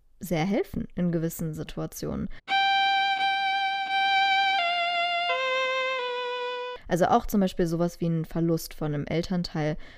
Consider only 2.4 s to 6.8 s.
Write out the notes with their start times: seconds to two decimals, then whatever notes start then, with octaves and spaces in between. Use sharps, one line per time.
2.49 G5
3.19 G5
3.89 G5
4.58 F5
5.29 C5
5.99 B4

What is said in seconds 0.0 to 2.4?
sehr helfen in gewissen Situationen.